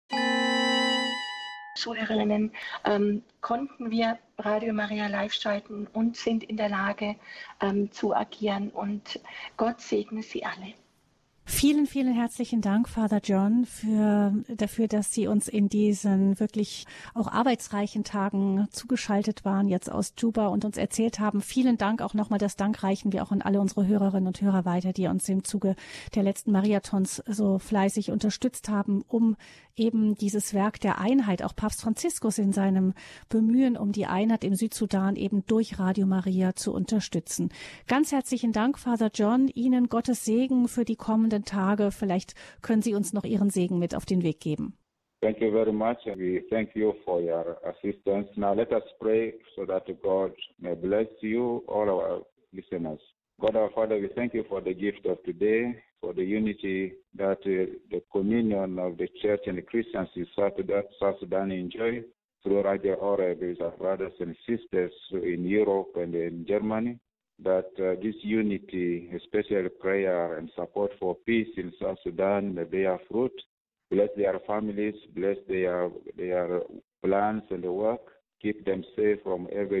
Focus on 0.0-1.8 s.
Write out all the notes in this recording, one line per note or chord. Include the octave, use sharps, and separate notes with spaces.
A#3 C4 G#5 B5 A6